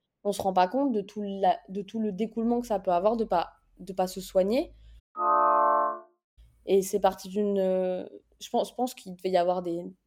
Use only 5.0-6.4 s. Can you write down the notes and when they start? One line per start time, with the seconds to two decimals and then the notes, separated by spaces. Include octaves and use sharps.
5.16 A3 D4 F4 D#6